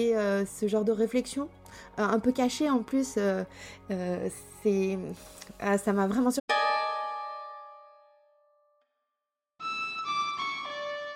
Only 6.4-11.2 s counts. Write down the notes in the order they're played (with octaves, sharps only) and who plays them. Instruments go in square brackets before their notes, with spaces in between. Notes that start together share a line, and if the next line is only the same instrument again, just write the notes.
[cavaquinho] D5 D#5 G#5 A5
[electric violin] E6
D6
C#6
D5